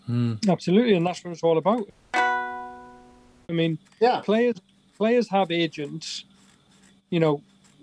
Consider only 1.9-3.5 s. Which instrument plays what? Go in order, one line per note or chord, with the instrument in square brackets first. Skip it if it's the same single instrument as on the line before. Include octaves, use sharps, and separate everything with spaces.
[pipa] B3 F#4 B4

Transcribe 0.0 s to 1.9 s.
Absolutely, and that's what it's all about.